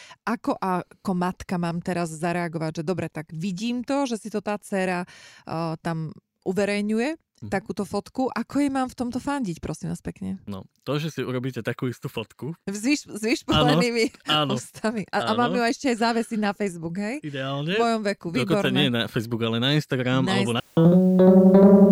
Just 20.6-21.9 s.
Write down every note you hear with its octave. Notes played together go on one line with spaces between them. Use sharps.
E3
F3
F#3
F#3
G3
G3
G#3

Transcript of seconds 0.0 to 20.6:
Ako ako matka mám teraz zareagovať, že dobre, tak vidím to, že si to tá dcera uh, tam uverejňuje, mm. takúto fotku. Ako jej mám v tomto fandiť, prosím vás pekne? No, to, že si urobíte takú istú fotku. S, vyš, s vyšpolenými áno, ústami. A, a mám ju ešte aj závesiť na Facebook, hej? Ideálne. V mojom veku, výborné. Dokonca nie na Facebook, ale na Instagram na alebo Instagram.